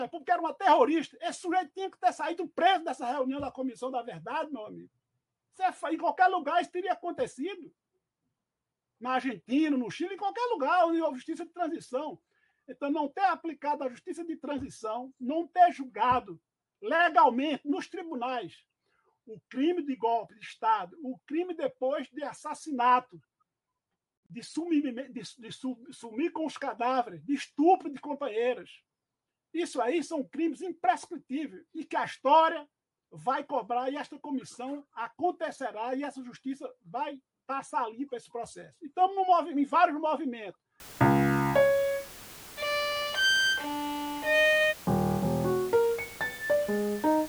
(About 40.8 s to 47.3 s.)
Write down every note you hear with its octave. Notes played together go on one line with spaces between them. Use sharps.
C#2
C#5
D5
G6
D4
D#5
D#1
E1
F#4
A#4
C#7
A6
D5
G#3
D#4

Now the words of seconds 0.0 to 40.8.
República era uma terrorista. Esse sujeito tinha que ter saído preso dessa reunião da Comissão da Verdade, meu amigo. É, em qualquer lugar isso teria acontecido na Argentina, no Chile, em qualquer lugar onde houve justiça de transição. Então, não ter aplicado a justiça de transição, não ter julgado legalmente nos tribunais o crime de golpe de Estado, o crime depois de assassinato, de sumir, de, de sumir com os cadáveres, de estupro de companheiras. Isso aí são crimes imprescritíveis e que a história vai cobrar e esta comissão acontecerá e essa justiça vai passar ali para esse processo. E estamos no, em vários movimentos.